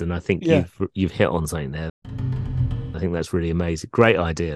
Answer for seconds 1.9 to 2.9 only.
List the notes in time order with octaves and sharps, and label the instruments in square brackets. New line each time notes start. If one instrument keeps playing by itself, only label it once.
[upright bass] G#1 C#3
C3 A3
F#1 D2
E1
A#2 C4
D#3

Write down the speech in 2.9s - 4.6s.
I think that's really amazing. Great idea.